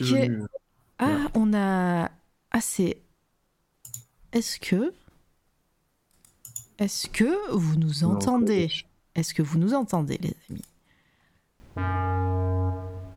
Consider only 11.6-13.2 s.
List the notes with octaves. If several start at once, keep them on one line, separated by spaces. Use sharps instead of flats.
F#2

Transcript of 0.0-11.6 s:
survenue. Ah, on a. Ah, c'est. Est-ce que. Est-ce que vous nous Non, entendez? Est-ce que vous nous entendez, les amis?